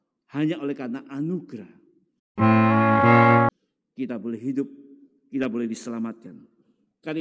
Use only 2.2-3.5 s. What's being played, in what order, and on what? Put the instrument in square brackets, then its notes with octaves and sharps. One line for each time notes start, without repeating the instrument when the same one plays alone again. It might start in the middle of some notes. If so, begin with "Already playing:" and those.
[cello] A2 [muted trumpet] C4
[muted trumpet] C#4
[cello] A#2